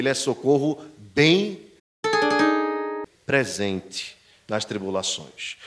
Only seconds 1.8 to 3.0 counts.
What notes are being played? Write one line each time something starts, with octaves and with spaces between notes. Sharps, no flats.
A4
G#4
D4
G#4
D#4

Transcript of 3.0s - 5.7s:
presente nas tribulações.